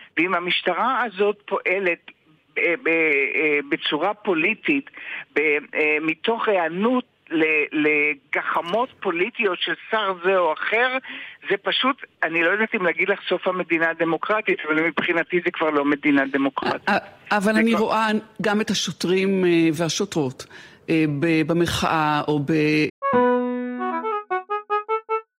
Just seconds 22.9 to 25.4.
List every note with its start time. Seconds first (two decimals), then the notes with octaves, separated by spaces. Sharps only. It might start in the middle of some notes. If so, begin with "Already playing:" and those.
23.03 C#5
23.12 B3 B4
23.80 F#4
23.92 E4
24.03 A4
24.11 G#4
24.31 F#4
24.50 G#4
24.70 G#4
24.89 A4
25.10 A4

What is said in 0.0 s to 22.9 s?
ואם המשטרה הזאת פועלת אה, אה, בצורה פוליטית, אה, מתוך היענות לגחמות פוליטיות של שר זה או אחר, זה פשוט, אני לא יודעת אם להגיד לך סוף המדינה הדמוקרטית, אבל מבחינתי זה כבר לא מדינה דמוקרטית. אבל אני רואה גם את השוטרים והשוטרות. במחאה או